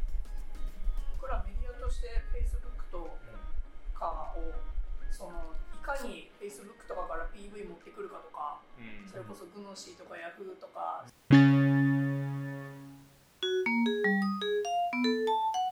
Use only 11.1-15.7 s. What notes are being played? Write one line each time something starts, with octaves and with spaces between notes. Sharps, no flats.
C#3 C#4 A6
F#4
A#3
G#4
G3
D#6
G#4
F5
B3
A4
A5
F#5